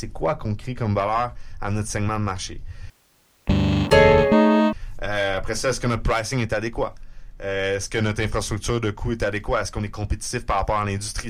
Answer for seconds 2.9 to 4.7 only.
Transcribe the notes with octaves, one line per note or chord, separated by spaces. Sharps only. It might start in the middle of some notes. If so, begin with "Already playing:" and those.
D2 G2 D3
F1 D#2 G#4 A4 C#5 D#5
A3 D#4